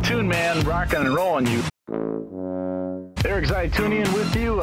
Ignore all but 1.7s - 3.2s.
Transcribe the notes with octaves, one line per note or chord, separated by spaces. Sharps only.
A1
F#2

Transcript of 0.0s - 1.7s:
Tune man, rocking and rolling you.